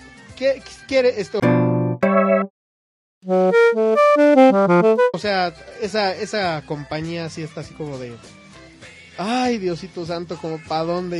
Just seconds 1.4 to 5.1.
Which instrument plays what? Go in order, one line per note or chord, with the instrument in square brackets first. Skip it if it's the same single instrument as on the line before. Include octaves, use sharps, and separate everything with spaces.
[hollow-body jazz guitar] B2 F3 D4
[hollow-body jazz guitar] G3 [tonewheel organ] C#5 E5
[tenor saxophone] F#3
A#4
A3
D5
D4
C4
G3
F3
A3
B4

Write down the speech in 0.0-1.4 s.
¿Qué quiere esto?